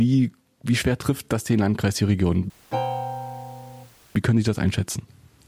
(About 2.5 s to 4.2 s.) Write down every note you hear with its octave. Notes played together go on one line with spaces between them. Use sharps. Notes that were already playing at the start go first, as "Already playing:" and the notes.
B2 C5 F#5 G5 A5 A#5